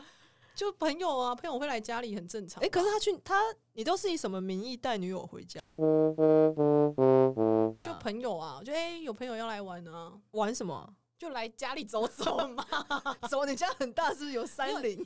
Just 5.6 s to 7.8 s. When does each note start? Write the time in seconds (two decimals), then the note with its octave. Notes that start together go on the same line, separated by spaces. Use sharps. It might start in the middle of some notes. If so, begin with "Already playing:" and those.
5.80 D#3
6.19 D#3
6.58 D3
6.98 C3
7.37 A2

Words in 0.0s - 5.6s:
就朋友啊，朋友会来家里很正常。哎、欸，可是他去他，你都是以什么名义带女友回家？